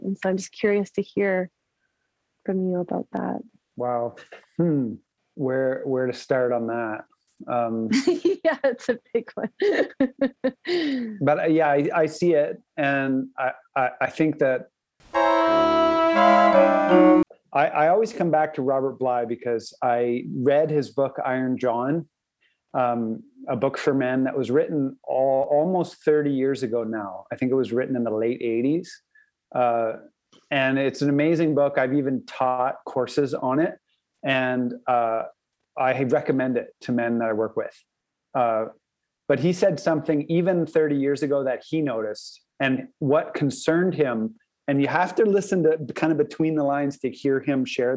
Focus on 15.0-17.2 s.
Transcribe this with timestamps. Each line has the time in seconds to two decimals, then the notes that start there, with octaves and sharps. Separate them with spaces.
15.15 E4 C5 C#5 G#5 A#5
15.47 D2
16.15 G#3 C#5 F5 B5
16.53 G3 D4 C#5 D#5
16.89 F#3 D#4 F4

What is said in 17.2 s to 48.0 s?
I, I always come back to robert bly because i read his book iron john um, a book for men that was written all, almost 30 years ago now. I think it was written in the late 80s. Uh, and it's an amazing book. I've even taught courses on it. And uh, I recommend it to men that I work with. Uh, but he said something even 30 years ago that he noticed and what concerned him. And you have to listen to kind of between the lines to hear him share